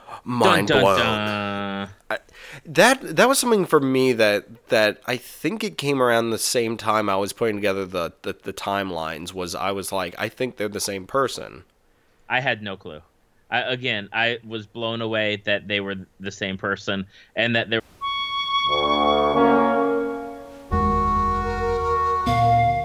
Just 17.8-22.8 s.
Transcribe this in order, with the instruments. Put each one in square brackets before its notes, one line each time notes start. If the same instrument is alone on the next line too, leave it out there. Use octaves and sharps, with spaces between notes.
[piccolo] C#6
[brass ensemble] D2
A#3 C#4
[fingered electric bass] F1 D#2 G#3 [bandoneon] F#4 [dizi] A#4
[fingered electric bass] D2 A#2 B3 [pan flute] F5